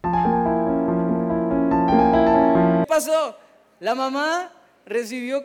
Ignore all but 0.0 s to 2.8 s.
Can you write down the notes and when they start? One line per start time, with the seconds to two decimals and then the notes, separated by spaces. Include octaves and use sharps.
0.04 F3 A5
0.13 G#5
0.23 A#3 G5
0.33 G#5
0.45 E4
0.67 C#4
0.88 F3
1.09 A#3
1.30 E4
1.51 C#4
1.71 F3 A5
1.88 A#3 G5
1.99 G#5
2.13 E4
2.26 A5
2.34 C#4
2.55 F3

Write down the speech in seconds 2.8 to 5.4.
pasó? La mamá recibió